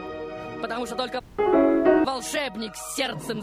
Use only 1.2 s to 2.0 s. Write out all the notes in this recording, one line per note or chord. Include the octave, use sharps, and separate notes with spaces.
G#4
F#4
C#4 E4
D#4 F#4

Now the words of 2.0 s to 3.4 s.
волшебник с сердцем,